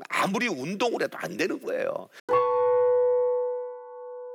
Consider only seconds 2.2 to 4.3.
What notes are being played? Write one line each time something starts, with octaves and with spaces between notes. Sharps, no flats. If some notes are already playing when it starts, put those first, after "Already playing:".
B4 A5 C#6